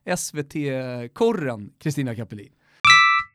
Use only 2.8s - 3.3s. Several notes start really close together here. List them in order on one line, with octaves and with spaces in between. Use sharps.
D6 E6 B6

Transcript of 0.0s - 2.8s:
SVT-korren Kristina Kapelin.